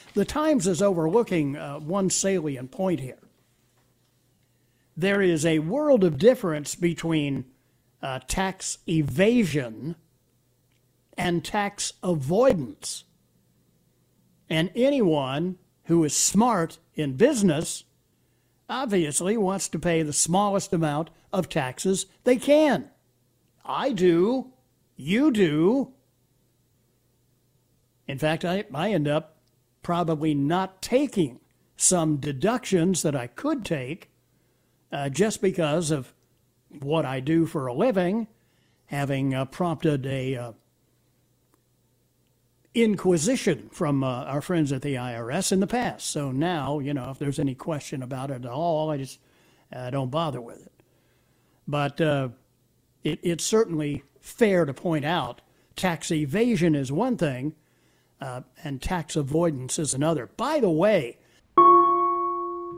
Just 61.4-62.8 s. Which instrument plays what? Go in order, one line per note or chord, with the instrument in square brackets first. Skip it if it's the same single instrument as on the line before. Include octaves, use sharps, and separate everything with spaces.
[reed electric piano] F4 C#6